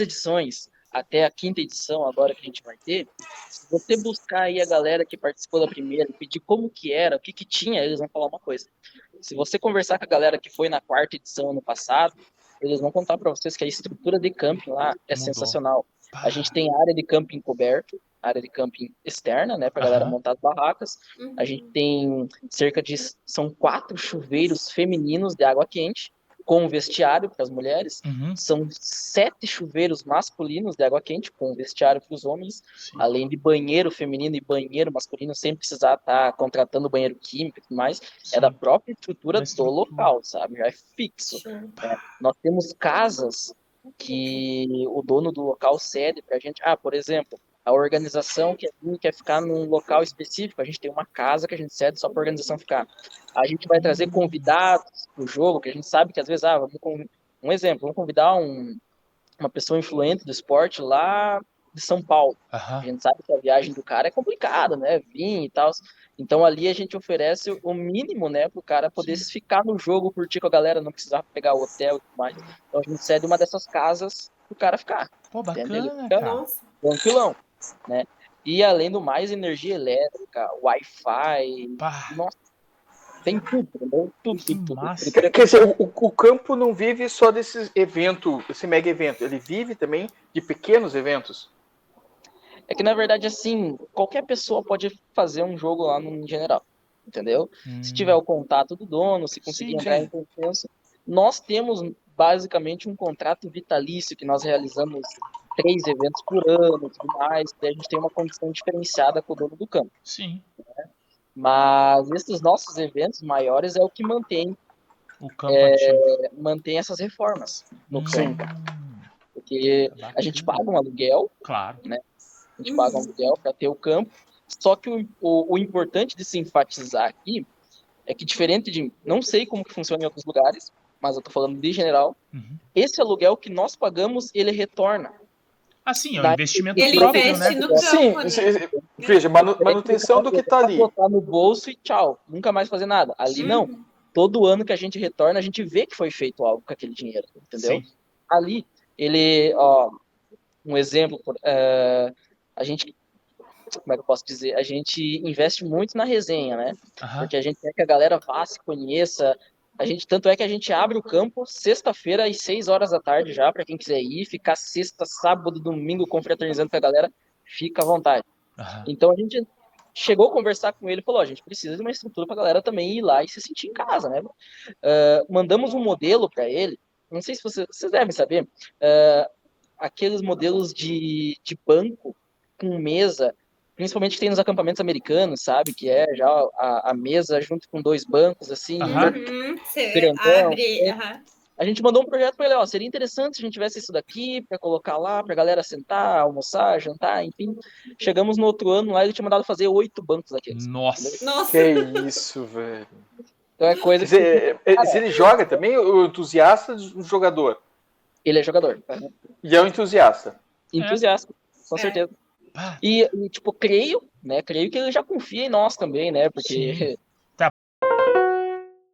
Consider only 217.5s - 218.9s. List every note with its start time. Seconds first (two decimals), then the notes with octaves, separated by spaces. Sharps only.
217.82 C5
217.90 A#4
217.99 C5
218.07 B4
218.15 F#4